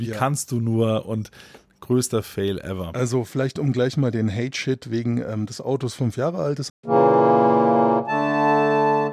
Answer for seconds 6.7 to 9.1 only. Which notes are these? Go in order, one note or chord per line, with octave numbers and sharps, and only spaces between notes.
A#2 C#3 E3 A#3
D3 A3 A5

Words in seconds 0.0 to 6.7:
Wie Ja. kannst du nur und größter Fail ever. Also vielleicht um gleich mal den Hate-Shit wegen ähm, des Autos fünf Jahre alt, es